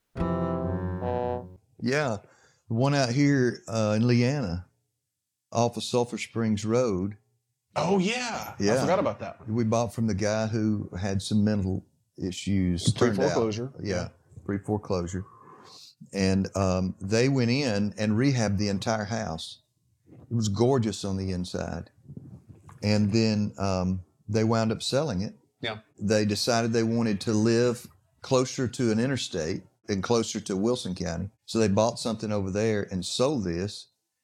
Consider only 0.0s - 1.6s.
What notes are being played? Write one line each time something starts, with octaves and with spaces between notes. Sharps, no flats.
F2 C3 E3 F3
F#2
B2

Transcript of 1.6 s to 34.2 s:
yeah. One out here uh, in Leanna, off of Sulphur Springs Road, oh yeah. Yeah. i forgot about that one. we bought from the guy who had some mental issues. turned out. Pre-foreclosure. Yeah, pre foreclosure. And um, they went in and rehabbed the entire house. It was gorgeous on the inside. And then um, they wound up selling it. yeah They decided they wanted to live closer to an interstate and closer to Wilson County. So they bought something over there and sold this.